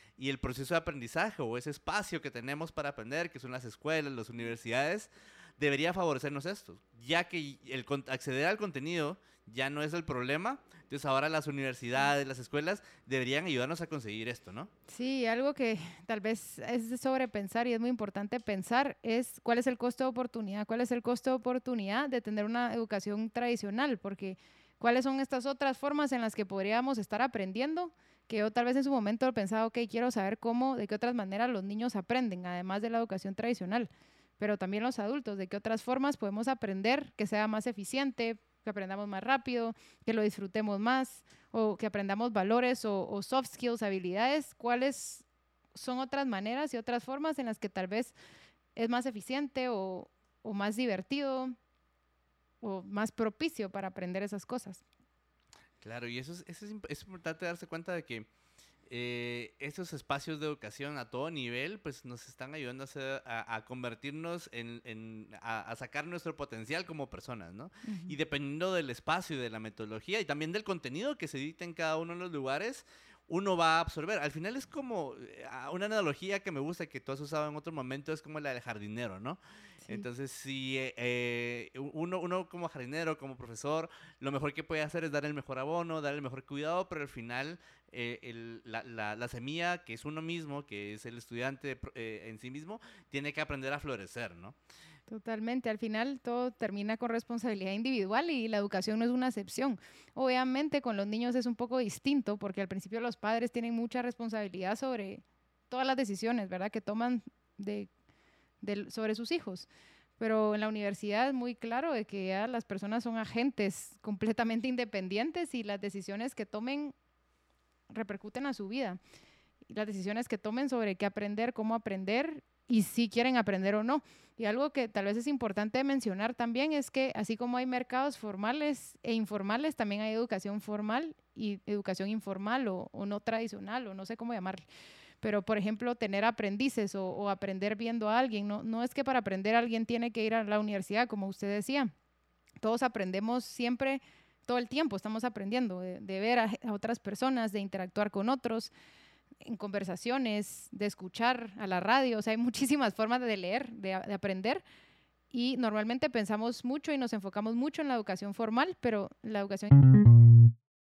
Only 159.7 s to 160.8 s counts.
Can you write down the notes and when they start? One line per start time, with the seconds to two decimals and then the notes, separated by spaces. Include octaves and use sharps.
159.71 C#3
159.83 C3
159.94 G#3
160.05 A#2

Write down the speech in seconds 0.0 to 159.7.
Y el proceso de aprendizaje o ese espacio que tenemos para aprender, que son las escuelas, las universidades, debería favorecernos esto, ya que el acceder al contenido ya no es el problema, entonces ahora las universidades, las escuelas deberían ayudarnos a conseguir esto, ¿no? Sí, algo que tal vez es de sobrepensar y es muy importante pensar es cuál es el costo de oportunidad, cuál es el costo de oportunidad de tener una educación tradicional, porque cuáles son estas otras formas en las que podríamos estar aprendiendo, que yo tal vez en su momento pensaba, ok, quiero saber cómo, de qué otras maneras los niños aprenden, además de la educación tradicional pero también los adultos, de qué otras formas podemos aprender que sea más eficiente, que aprendamos más rápido, que lo disfrutemos más, o que aprendamos valores o, soft skills, habilidades, cuáles son otras maneras y otras formas en las que tal vez es más eficiente o, más divertido o más propicio para aprender esas cosas. Claro, y eso es, eso es, es importante darse cuenta de que eh, estos espacios de educación a todo nivel, pues nos están ayudando a, hacer, a, a convertirnos en, en a, a, sacar nuestro potencial como personas, ¿no? Uh -huh. Y dependiendo del espacio y de la metodología y también del contenido que se edita en cada uno de los lugares, uno va a absorber. Al final es como una analogía que me gusta, que tú has usado en otro momento, es como la del jardinero, ¿no? Sí. Entonces, si eh, uno, uno como jardinero, como profesor, lo mejor que puede hacer es dar el mejor abono, dar el mejor cuidado, pero al final eh, el, la, la, la, semilla, que es uno mismo, que es el estudiante eh, en sí mismo, tiene que aprender a florecer, ¿no? Totalmente, al final todo termina con responsabilidad individual y la educación no es una excepción. Obviamente con los niños es un poco distinto porque al principio los padres tienen mucha responsabilidad sobre todas las decisiones, ¿verdad? Que toman de, de, sobre sus hijos. Pero en la universidad es muy claro de que ya las personas son agentes completamente independientes y las decisiones que tomen repercuten a su vida. Y las decisiones que tomen sobre qué aprender, cómo aprender y si quieren aprender o no. Y algo que tal vez es importante mencionar también es que así como hay mercados formales e informales, también hay educación formal y educación informal o, o no tradicional o no sé cómo llamarle. Pero por ejemplo, tener aprendices o, aprender viendo a alguien, no, no es que para aprender alguien tiene que ir a la universidad, como usted decía. Todos aprendemos siempre, todo el tiempo estamos aprendiendo de, ver a, otras personas, de interactuar con otros en conversaciones, de escuchar a la radio, o sea, hay muchísimas formas de leer, de, de aprender y normalmente pensamos mucho y nos enfocamos mucho en la educación formal, pero la educación